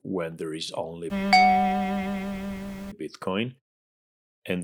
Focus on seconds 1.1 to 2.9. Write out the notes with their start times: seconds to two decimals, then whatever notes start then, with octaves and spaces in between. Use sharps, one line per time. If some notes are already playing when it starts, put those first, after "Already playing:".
Already playing: G3
1.33 F#5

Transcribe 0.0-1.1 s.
when there is only